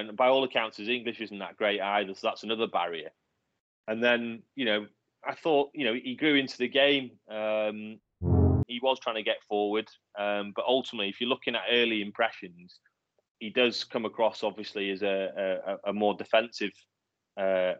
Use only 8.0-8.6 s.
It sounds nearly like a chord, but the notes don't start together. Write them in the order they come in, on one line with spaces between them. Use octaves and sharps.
F2 C3 G#2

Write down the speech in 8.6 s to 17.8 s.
he was trying to get forward, um, but ultimately, if you're looking at early impressions, he does come across obviously as a, a, a more defensive uh,